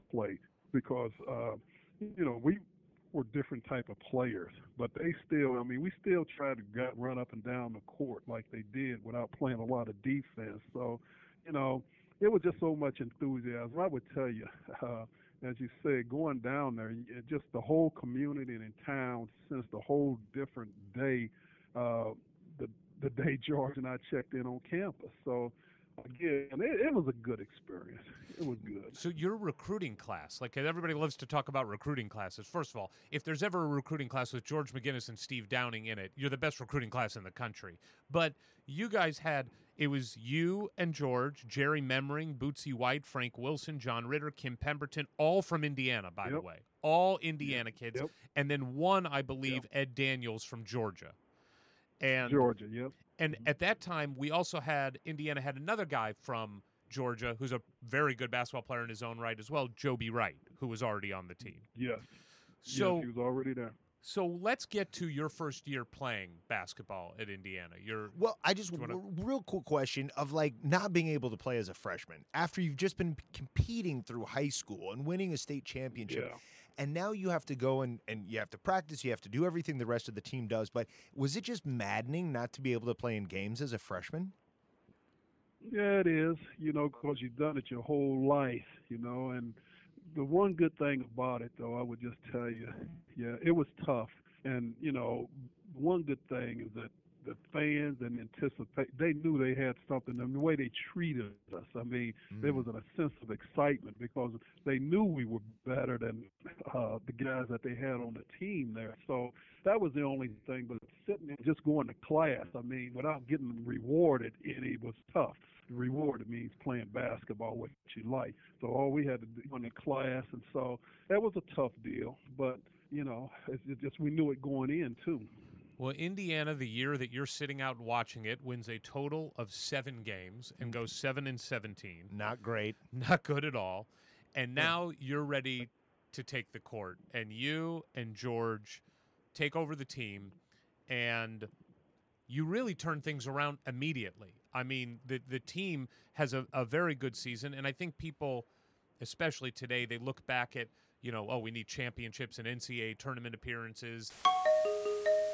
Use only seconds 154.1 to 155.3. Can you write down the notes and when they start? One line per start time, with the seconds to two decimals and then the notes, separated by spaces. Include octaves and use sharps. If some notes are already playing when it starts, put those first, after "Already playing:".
154.25 F#5 C#6
154.45 D#5
154.65 G#4
154.85 G#4
155.06 D#5